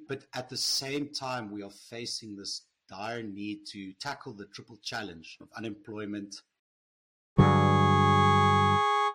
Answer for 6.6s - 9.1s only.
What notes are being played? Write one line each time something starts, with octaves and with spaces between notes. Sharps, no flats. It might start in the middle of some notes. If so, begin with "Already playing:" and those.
G2 D3 F#3 G#4 C#6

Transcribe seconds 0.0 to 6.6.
But at the same time, we are facing this dire need to tackle the triple challenge of unemployment,